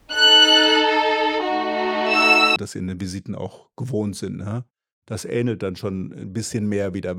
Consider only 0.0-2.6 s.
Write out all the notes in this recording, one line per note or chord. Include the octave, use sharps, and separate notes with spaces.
D#4 A4 F#6
A3 D#4 F#4
E6